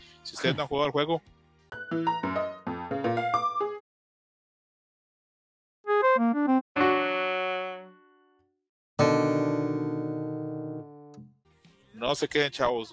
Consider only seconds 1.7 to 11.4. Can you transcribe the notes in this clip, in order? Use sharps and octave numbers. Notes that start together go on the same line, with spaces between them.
F#6
E3
A#5
F#2
D#5
F2
C#3
A#2
F5
D6
G#4
G#4
C5
A#3
D4
C4
F#3 D4 F#4
B2 D3 D#3 D4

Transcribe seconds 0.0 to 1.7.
Si ustedes no han jugado el juego,